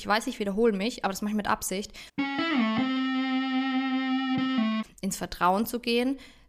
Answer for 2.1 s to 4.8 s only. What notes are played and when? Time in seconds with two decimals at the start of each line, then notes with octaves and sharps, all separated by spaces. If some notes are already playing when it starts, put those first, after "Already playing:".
2.19 C#4
2.38 E4
2.59 A3
2.78 C4
4.38 C4
4.58 A3